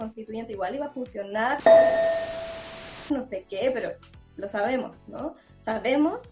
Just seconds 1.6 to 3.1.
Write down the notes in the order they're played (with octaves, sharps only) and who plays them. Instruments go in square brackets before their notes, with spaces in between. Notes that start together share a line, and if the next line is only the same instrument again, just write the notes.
[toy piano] E5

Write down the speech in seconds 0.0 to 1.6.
constituyente igual iba a funcionar,